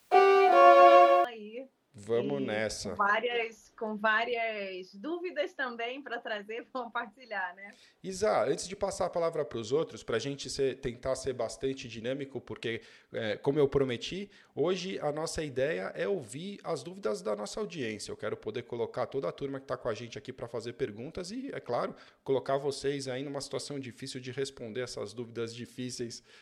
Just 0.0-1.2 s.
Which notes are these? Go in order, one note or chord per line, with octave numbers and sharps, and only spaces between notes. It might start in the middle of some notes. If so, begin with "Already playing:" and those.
G4 F#5
F4 C#5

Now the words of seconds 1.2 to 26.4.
aí Vamos e nessa. Com várias, com várias dúvidas também para trazer, para compartilhar, né? Isa, antes de passar a palavra para os outros, para a gente ser, tentar ser bastante dinâmico, porque, é, como eu prometi, hoje a nossa ideia é ouvir as dúvidas da nossa audiência. Eu quero poder colocar toda a turma que está com a gente aqui para fazer perguntas e, é claro, colocar vocês aí numa situação difícil de responder essas dúvidas difíceis